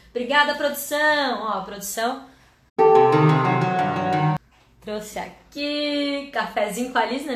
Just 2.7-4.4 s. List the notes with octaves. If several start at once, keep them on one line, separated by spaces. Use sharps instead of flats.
G4 A4
C3
D#3
C3
F#3
F#3
G2
F#3
D#3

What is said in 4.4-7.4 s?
trouxe aqui cafezinho com a Alice, né?